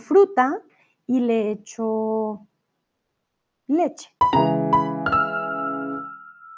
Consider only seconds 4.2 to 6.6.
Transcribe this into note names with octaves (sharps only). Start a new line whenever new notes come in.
B5
C#3 E3 G#3 A#5
B5
F6
E6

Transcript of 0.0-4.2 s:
fruta y le echo leche